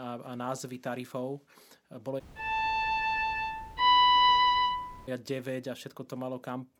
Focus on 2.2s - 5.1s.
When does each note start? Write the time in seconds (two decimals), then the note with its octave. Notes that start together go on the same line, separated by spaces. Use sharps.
2.40 A5
3.79 B5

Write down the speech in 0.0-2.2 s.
a, a názvy tarifov. Bolo